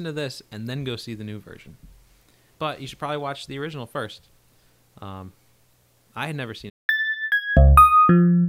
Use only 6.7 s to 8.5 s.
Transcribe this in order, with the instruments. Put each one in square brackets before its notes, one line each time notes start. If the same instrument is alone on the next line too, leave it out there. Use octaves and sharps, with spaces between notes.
[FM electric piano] A6
G#6
C#2
D#6
F3